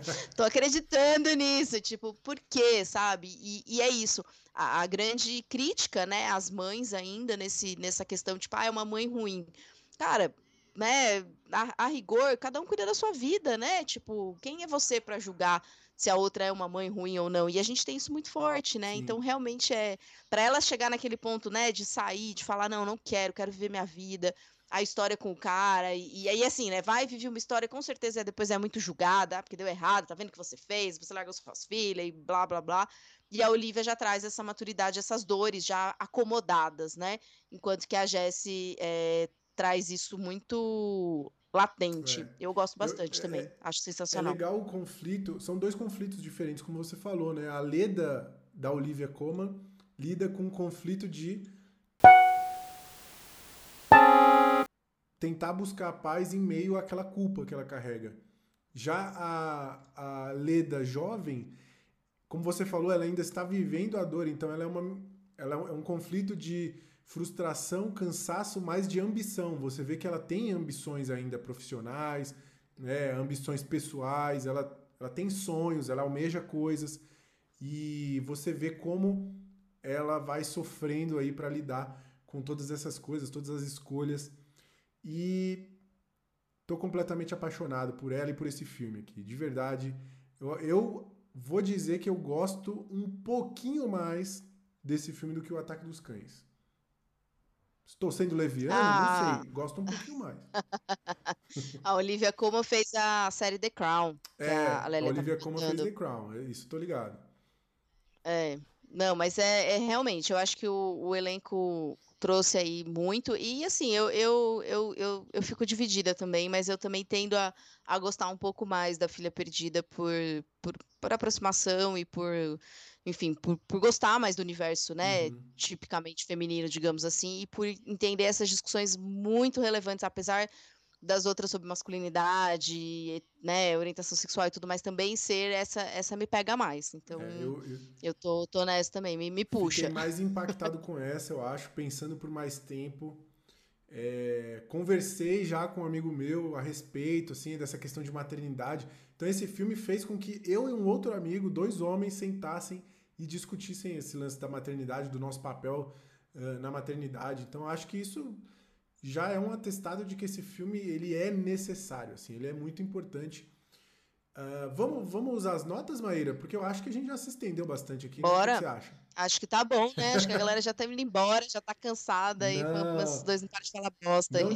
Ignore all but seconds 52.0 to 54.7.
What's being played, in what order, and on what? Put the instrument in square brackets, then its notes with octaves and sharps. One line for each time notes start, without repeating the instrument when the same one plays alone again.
[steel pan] F#5
[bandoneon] C4 C#4 G#4 [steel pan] A5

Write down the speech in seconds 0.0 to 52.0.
Tô acreditando nisso, tipo, por quê, sabe? E, e é isso. A, a, grande crítica, né, às mães ainda nesse, nessa questão, tipo, ah, é uma mãe ruim. Cara, né, a, a rigor, cada um cuida da sua vida, né? Tipo, quem é você para julgar se a outra é uma mãe ruim ou não. E a gente tem isso muito forte, né? Sim. Então, realmente é. para ela chegar naquele ponto, né, de sair, de falar, não, não quero, quero viver minha vida, a história com o cara. E, e aí, assim, né, vai viver uma história, com certeza depois é muito julgada, ah, porque deu errado, tá vendo o que você fez, você largou suas filhas e blá, blá, blá. E a Olivia já traz essa maturidade, essas dores já acomodadas, né? Enquanto que a Jessie é, traz isso muito latente. É. Eu gosto bastante Eu, também. É, Acho sensacional. É legal o conflito. São dois conflitos diferentes, como você falou, né? A Leda da Olivia Colman lida com o conflito de